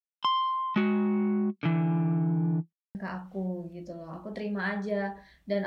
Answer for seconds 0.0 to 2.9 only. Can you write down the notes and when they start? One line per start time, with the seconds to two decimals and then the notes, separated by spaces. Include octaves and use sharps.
0.25 C6
0.76 G#3 F#4
1.63 D3 E3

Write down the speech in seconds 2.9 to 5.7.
ke aku gitu loh. Aku terima aja. Dan